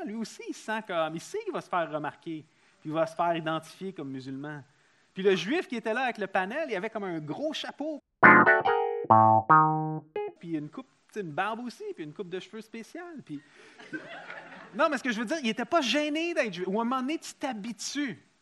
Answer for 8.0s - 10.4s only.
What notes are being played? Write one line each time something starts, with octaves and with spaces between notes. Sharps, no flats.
B2 F3 G#3 B3 D4 D#4
F#4 A4 D5 E5 F#5 G5
G#4 A#4 F#5 G5
A2
D#3
G#4